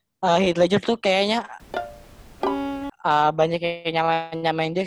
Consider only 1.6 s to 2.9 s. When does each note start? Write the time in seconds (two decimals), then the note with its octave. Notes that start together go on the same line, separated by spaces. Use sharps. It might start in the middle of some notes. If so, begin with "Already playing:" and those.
1.74 D5 F5
2.43 C#4 G4 B5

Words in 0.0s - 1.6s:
uh, Heath Ledger tuh kayaknya